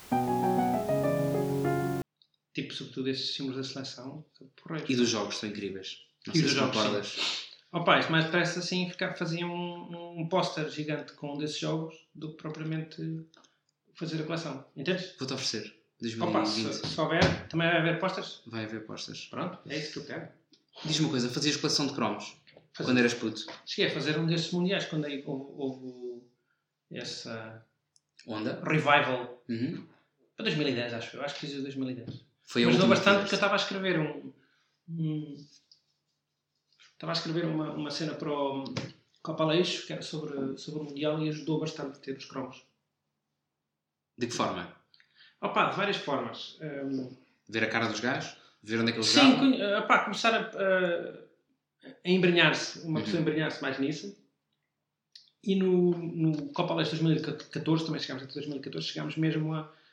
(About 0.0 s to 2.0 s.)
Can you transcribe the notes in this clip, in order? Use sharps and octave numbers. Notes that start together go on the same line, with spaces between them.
B2 G5
F#3 G#5
F#3 G5
B2 F#5
G#3 E5
C#3 D#5
E3 D5
C#3
F#3 G#4
C#3
C#3 F4
F#3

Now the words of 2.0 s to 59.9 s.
tipo, sobretudo esses símbolos da seleção. E dos jogos são incríveis. Não E dos jogos, concordas. Opa, isto mais depressa assim ficar, fazia um, um póster gigante com um desses jogos do que propriamente fazer a coleção. Entendes? Vou-te oferecer. Opa, 2020. se, se houver, também vai haver posters? Vai haver postas. Pronto, é isso que eu quero. Diz-me uma coisa, fazias coleção de cromos Fazer. quando eras puto? Cheguei a fazer um desses mundiais quando aí houve, houve essa Onda? revival Uhum. para 2010, acho eu. Acho que fiz o 2010. Foi Mas deu bastante que porque eu estava a escrever um. um- estava a escrever uma, uma cena para o Copa Leixo que era sobre, sobre o Mundial e ajudou bastante a ter os cromos. De que forma? Opa, de várias formas. Hum, Ver a cara dos gajos? Ver onde é que eles sim, jogavam? opá, começar a, a embrenhar-se, uma pessoa Uhum. embrenhar-se mais nisso. E no, no Copa Leste 2014, também chegámos até 2014, chegámos mesmo a,